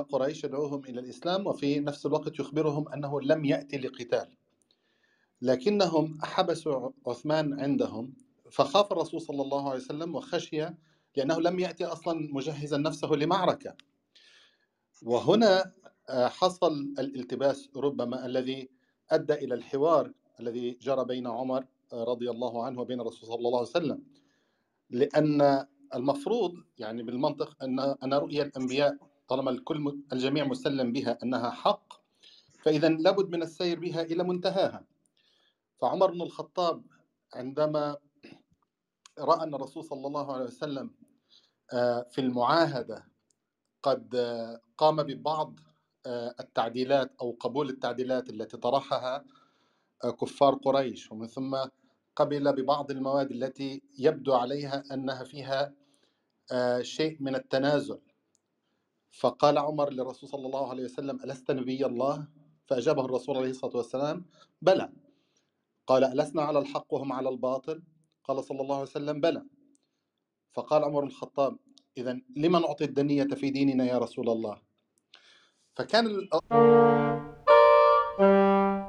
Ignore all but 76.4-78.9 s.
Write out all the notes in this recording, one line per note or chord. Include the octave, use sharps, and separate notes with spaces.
D3 A#3
A#4 C5 D5
G3